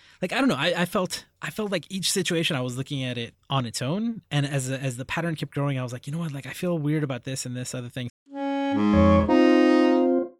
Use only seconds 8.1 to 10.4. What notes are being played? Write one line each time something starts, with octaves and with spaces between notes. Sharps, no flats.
C#4
G#2
F2 C#5
C4 D#4 F4